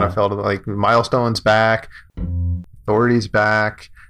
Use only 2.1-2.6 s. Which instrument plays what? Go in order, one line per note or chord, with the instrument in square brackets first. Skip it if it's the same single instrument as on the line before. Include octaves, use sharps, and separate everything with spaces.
[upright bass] F2